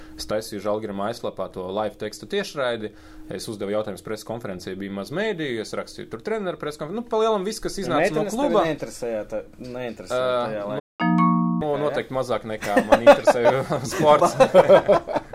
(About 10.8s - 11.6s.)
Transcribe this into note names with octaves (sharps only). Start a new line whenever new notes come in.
F3 A#3 D#4
A#3 C#6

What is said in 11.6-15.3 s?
nu, ja? noteikti mazāk nekā man interesē sports.